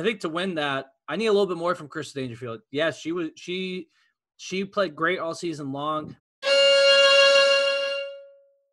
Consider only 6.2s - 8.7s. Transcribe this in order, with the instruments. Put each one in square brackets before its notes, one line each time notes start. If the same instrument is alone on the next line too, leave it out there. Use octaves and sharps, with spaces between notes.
[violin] C#5 F6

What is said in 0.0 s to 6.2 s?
think to win that, I need a little bit more from Crystal Dangerfield. Yes, she was she she played great all season long.